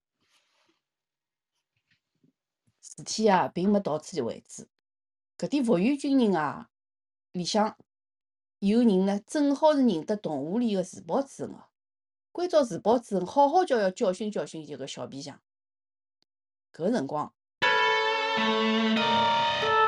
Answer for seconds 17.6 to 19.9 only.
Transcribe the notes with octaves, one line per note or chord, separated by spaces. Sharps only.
C#4 A4 B4
A3
A#4 D5 D#5
A4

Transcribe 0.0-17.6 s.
事体啊，并没到此为止。搿点复员军人啊，里向有人呢，正好是认得动物里个自保主任个。关照自保主任好好叫要教训教训伊个小皮匠。搿辰光，